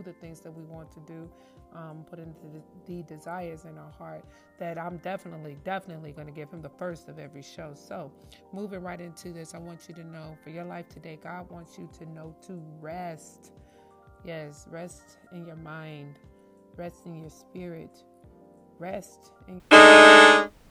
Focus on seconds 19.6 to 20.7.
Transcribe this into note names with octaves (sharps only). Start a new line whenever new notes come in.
G#3 A3 D4 D#4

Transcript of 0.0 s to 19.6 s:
the things that we want to do, um, put into the, the desires in our heart. That I'm definitely, definitely going to give Him the first of every show. So, moving right into this, I want you to know for your life today, God wants you to know to rest. Yes, rest in your mind, rest in your spirit, rest in